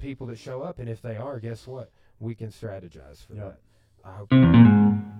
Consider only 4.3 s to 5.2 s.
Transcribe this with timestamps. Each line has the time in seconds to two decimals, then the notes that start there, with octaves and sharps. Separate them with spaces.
4.32 C3
4.43 E2
4.54 A#2
4.65 G#2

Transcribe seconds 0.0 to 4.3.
people that show up and if they are guess what we can strategize for Yep. that I hope